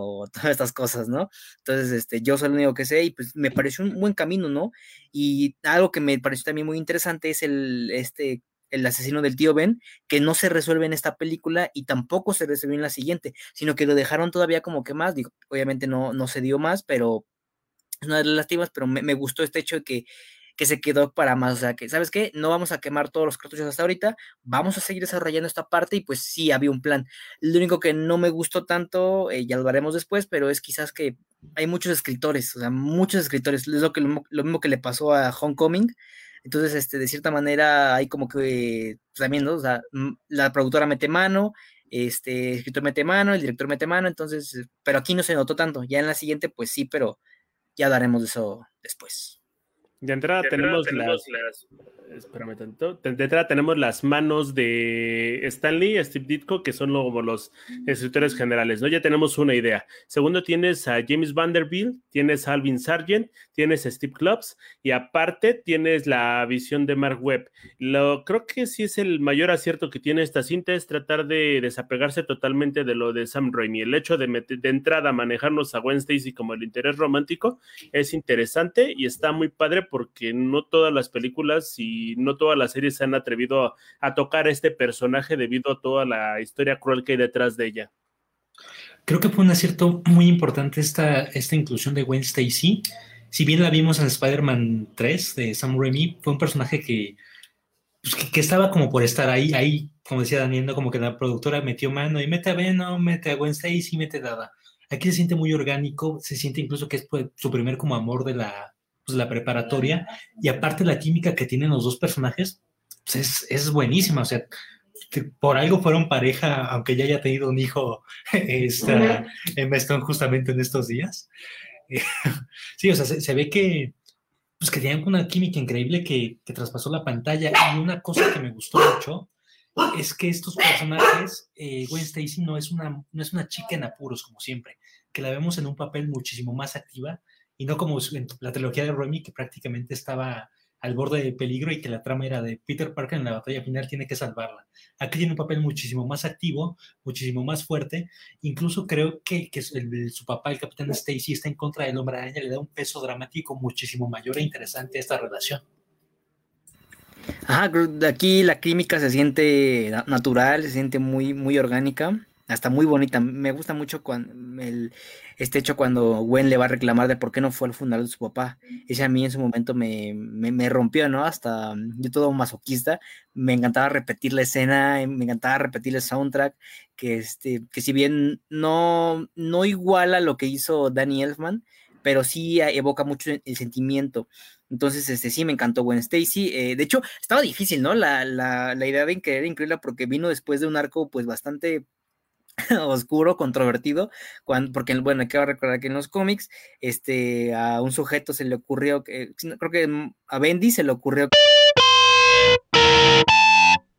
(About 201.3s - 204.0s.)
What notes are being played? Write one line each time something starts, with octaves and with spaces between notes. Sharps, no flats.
D5
B4 C6
E4 A#4
F2 A5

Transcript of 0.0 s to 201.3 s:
o todas estas cosas, ¿no? Entonces, este, yo soy lo único que sé y pues me pareció un buen camino, ¿no? Y algo que me pareció también muy interesante es el, este, el asesino del tío Ben, que no se resuelve en esta película y tampoco se resuelve en la siguiente, sino que lo dejaron todavía como que más, digo, obviamente no, no se dio más, pero es una de las lastimas, pero me, me gustó este hecho de que que se quedó para más. O sea, que, ¿sabes qué? No vamos a quemar todos los cartuchos hasta ahorita, vamos a seguir desarrollando esta parte y pues sí, había un plan. Lo único que no me gustó tanto, eh, ya lo haremos después, pero es quizás que hay muchos escritores, o sea, muchos escritores. Es lo, que, lo, mismo que le pasó a Homecoming. Entonces, este, de cierta manera, hay como que pues, también, ¿no? O sea, la productora mete mano, este, el escritor mete mano, el director mete mano, entonces, pero aquí no se notó tanto. Ya en la siguiente, pues sí, pero ya daremos de eso después. De entrada, tenemos, las, Espérame tanto. De entrada tenemos las manos de Stanley, Steve Ditko, que son como los escritores generales, ¿no? Ya tenemos una idea. Segundo, tienes a James Vanderbilt, tienes a Alvin Sargent, tienes a Steve Clubs y aparte tienes la visión de Mark Webb. Lo, creo que sí es el mayor acierto que tiene esta cinta, es tratar de desapegarse totalmente de lo de Sam Raimi. El hecho de, de entrada manejarnos a Gwen Stacy como el interés romántico es interesante y está muy padre porque no todas las películas y no todas las series se han atrevido a, tocar a este personaje debido a toda la historia cruel que hay detrás de ella. Creo que fue un acierto muy importante esta, esta inclusión de Gwen Stacy. Si bien la vimos en Spider-Man 3 de Sam Raimi, fue un personaje pues, que, que, estaba como por estar ahí, ahí, como decía Daniel, como que la productora metió mano y mete a Venom, mete a Gwen Stacy, mete a Dada. Aquí se siente muy orgánico, se siente incluso que es pues, su primer como amor de la, pues, la preparatoria, y aparte la química que tienen los dos personajes, pues es, es buenísima, o sea, por algo fueron pareja, aunque ya haya tenido un hijo esta, Emma Stone justamente en estos días. sí, o sea, se, ve que, pues que tenían una química increíble que, que, traspasó la pantalla. Y una cosa que me gustó mucho es que estos personajes, eh, Gwen Stacy no es, una, no es una chica en apuros, como siempre, que la vemos en un papel muchísimo más activa y no como en la trilogía de Remy, que prácticamente estaba al borde de peligro y que la trama era de Peter Parker en la batalla final tiene que salvarla. Aquí tiene un papel muchísimo más activo, muchísimo más fuerte. Incluso creo que, que su papá, el Capitán Stacy, está en contra del hombre araña, le da un peso dramático muchísimo mayor e interesante a esta relación. Ajá, aquí la química se siente natural, se siente muy, muy orgánica hasta muy bonita. Me gusta mucho cuando este hecho cuando Gwen le va a reclamar de por qué no fue al funeral de su papá. Ese a mí en su momento me, me, rompió, ¿no? Hasta yo todo masoquista, me encantaba repetir la escena, me encantaba repetir el soundtrack, que, este, que si bien no, no iguala lo que hizo Danny Elfman, pero sí evoca mucho el sentimiento. Entonces, este sí me encantó Gwen Stacy. Eh, de hecho, estaba difícil, ¿no? La, la, la idea de querer incluirla porque vino después de un arco, pues bastante oscuro, controvertido, cuando, porque, bueno, hay que recordar que en los cómics, este, a un sujeto se le ocurrió, que, creo que a Bendy se le ocurrió